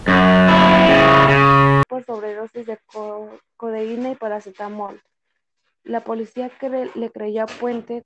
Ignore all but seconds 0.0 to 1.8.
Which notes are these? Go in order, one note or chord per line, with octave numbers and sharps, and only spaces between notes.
F#2
E4
C#3
C#3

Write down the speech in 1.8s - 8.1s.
por sobredosis de codeína y paracetamol. La policía le creyó a Puente